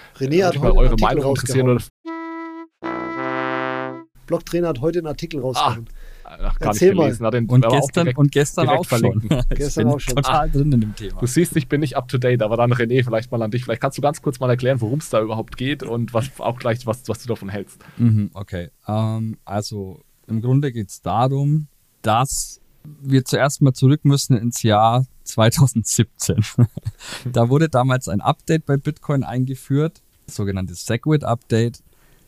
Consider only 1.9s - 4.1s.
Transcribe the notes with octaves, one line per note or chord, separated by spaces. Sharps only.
E4
B1 E4
C3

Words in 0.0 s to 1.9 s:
René hat heute eure Meinung interessieren.